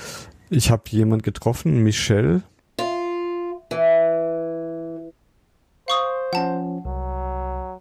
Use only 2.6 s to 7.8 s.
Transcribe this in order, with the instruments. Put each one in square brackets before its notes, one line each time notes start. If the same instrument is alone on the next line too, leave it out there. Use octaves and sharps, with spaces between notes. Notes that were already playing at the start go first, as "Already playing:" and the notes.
[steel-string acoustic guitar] F4
E3
[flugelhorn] C5 [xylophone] F5 C#6 D#6
[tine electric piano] F3 C#4 [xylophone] F#5 A5
[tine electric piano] C2 [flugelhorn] F#3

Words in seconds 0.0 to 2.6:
ich habe jemand getroffen, Michelle